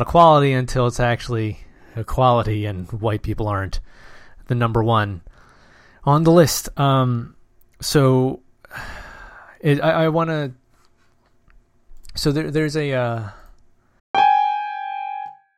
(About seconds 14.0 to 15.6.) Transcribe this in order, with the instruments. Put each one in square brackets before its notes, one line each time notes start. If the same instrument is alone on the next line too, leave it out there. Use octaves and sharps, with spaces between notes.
[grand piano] G5 G#5